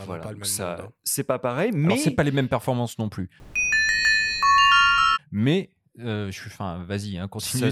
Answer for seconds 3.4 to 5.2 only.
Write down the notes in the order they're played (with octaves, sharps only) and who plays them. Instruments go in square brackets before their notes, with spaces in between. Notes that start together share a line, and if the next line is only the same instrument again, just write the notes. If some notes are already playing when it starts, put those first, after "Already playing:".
[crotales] D#7
A6
A#6
A6
C#6
F7
F6
E6